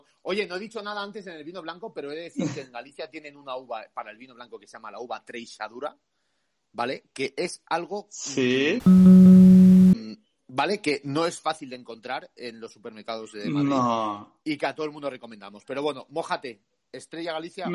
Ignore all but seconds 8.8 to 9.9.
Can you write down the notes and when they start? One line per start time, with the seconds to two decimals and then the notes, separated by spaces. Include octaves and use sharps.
8.86 F#3
9.06 F#3
9.26 F#3